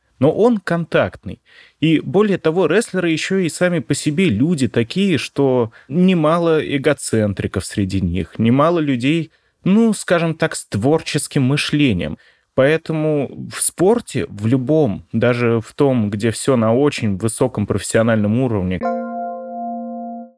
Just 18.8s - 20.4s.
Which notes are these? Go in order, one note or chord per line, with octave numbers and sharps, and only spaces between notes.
A#3 C5 F5